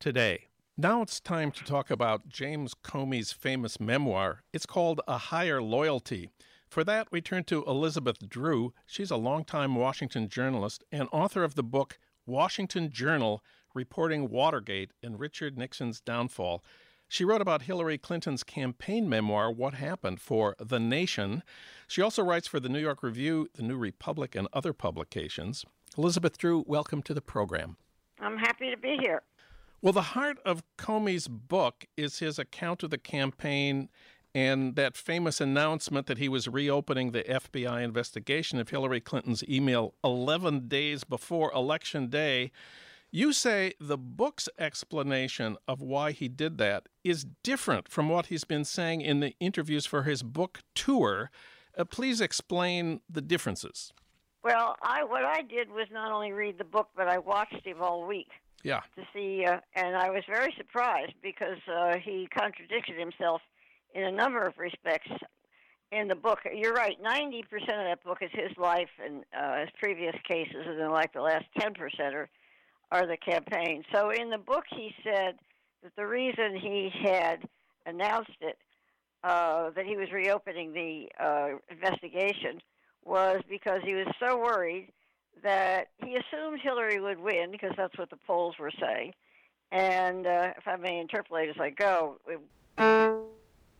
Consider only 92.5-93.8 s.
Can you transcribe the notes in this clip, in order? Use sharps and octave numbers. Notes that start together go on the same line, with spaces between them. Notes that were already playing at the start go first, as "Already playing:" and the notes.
A3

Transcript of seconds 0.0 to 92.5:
today. Now it's time to talk about James Comey's famous memoir. It's called A Higher Loyalty. For that, we turn to Elizabeth Drew. She's a longtime Washington journalist and author of the book Washington Journal Reporting Watergate and Richard Nixon's Downfall. She wrote about Hillary Clinton's campaign memoir, What Happened, for The Nation. She also writes for the New York Review, The New Republic, and other publications. Elizabeth Drew, welcome to the program. I'm happy to be here. Well, the heart of Comey's book is his account of the campaign and that famous announcement that he was reopening the FBI investigation of Hillary Clinton's email 11 days before Election Day. You say the book's explanation of why he did that is different from what he's been saying in the interviews for his book tour. Uh, please explain the differences. Well, I what I did was not only read the book, but I watched him all week. Yeah. To see, uh, and I was very surprised because uh, he contradicted himself in a number of respects in the book. You're right. Ninety percent of that book is his life and uh, his previous cases, and then like the last ten percent are are the campaign. So in the book, he said that the reason he had announced it uh, that he was reopening the uh, investigation was because he was so worried that he assumed Hillary would win because that's what the polls were saying. And uh, if I may interpolate as I go,